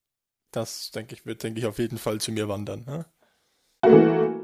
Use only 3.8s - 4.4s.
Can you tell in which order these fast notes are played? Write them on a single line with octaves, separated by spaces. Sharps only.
F#4 A#3 A3 E3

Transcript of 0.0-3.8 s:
Das, denke ich, wird, denke ich, auf jeden Fall zu mir wandern. Ja.